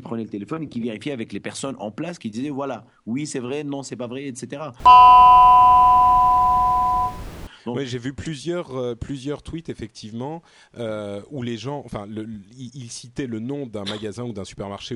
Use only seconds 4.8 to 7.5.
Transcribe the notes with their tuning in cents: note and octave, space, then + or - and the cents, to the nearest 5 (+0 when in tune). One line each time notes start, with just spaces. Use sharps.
F#5 -10 B5 +20